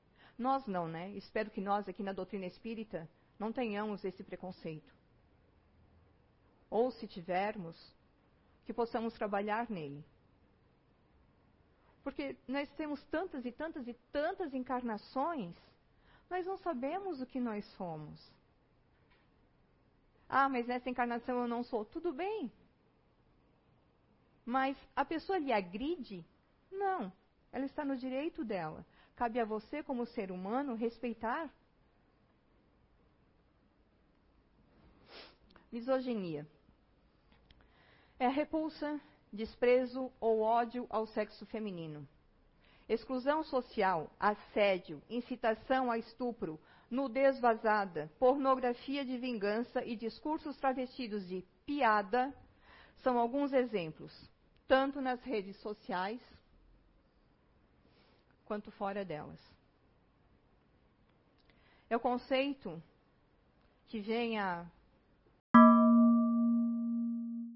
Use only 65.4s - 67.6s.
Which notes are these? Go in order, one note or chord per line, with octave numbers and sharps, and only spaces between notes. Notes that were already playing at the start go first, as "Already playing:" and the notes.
A#3 D6